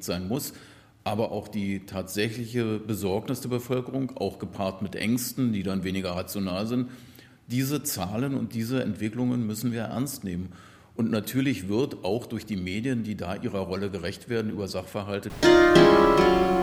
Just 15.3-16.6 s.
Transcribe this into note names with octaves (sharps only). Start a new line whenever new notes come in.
D#4 F4 D5
G3 G#3 C#4 E4
F#3 F4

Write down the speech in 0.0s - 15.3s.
sein muss, aber auch die tatsächliche Besorgnis der Bevölkerung, auch gepaart mit Ängsten, die dann weniger rational sind, diese Zahlen und diese Entwicklungen müssen wir ernst nehmen. Und natürlich wird auch durch die Medien, die da ihrer Rolle gerecht werden, über Sachverhalte